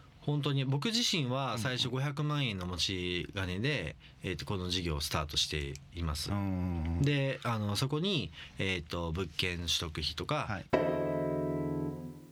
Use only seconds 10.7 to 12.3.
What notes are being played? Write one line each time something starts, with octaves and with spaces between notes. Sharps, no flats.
E2 D3 E4 F#4 C5 D#5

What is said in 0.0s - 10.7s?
本当に僕自身は最初500万円の持ち金で、えー、とこの事業をスタートしています。うんであのそこに、えー、と物件取得費とか、はい。